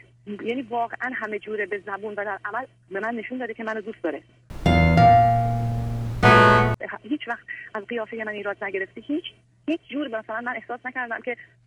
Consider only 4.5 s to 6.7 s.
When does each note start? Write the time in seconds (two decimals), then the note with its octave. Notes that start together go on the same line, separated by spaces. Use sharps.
4.66 E2 F5
4.97 A#2 F5
6.23 A#2 F#3 G#3 A3 B3